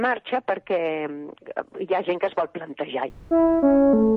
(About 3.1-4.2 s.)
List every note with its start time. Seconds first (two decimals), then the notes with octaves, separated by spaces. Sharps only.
3.31 E4
3.62 C#4
3.93 A3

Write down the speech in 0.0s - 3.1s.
marxa perquè hi ha gent que es vol plantejar